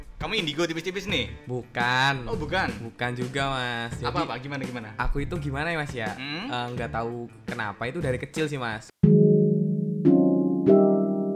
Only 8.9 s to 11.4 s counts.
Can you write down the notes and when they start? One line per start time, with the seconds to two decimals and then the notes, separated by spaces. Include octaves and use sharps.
9.03 D#3 F3 F#3 G#3
10.05 F#3 C4 C#4 D#4 F4
10.66 G3 D#4 G4 A#4 E5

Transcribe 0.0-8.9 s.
Kamu Indigo tipis-tipis nih? Bukan. Oh bukan. Bukan juga mas. Jadi, apa apa gimana gimana? Aku itu gimana ya mas ya? Hmm? Nggak tahu kenapa itu dari kecil sih mas.